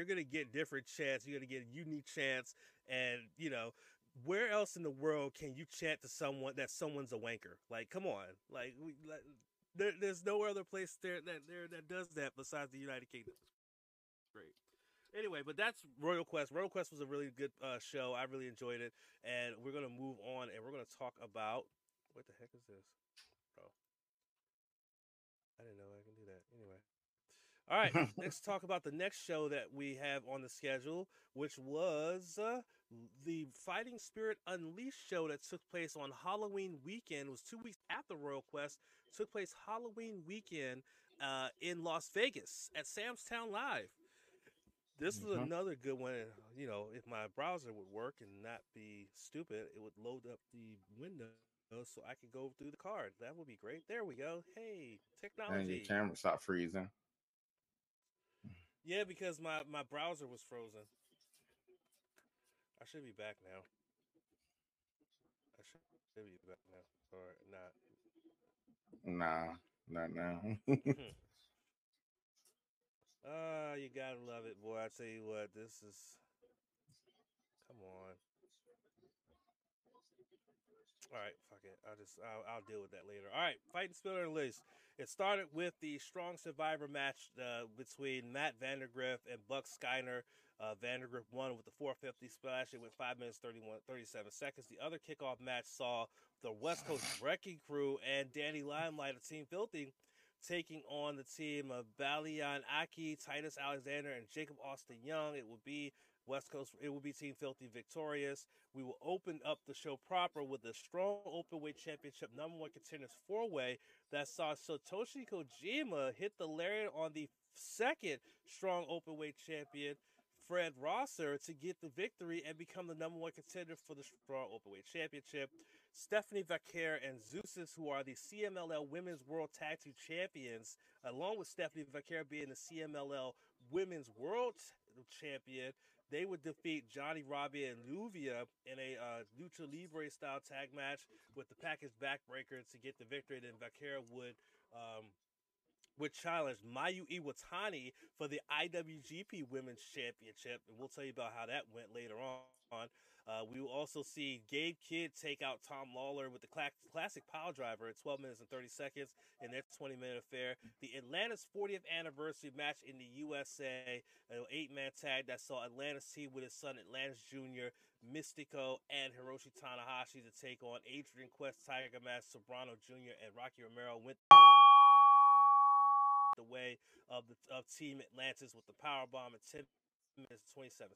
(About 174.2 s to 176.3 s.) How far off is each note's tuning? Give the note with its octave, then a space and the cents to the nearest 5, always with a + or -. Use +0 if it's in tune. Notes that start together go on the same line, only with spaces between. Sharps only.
G#5 -15 C#6 +25